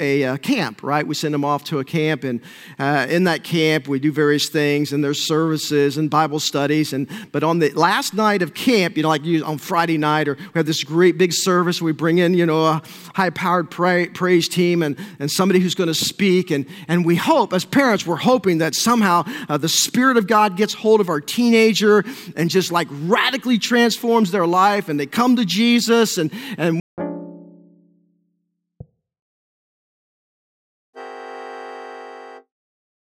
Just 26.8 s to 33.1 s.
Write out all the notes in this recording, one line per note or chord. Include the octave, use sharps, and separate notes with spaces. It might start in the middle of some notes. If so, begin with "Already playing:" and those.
F3 G#3 C#4 D4
C4 F#4 G#4 A#4 E5 G6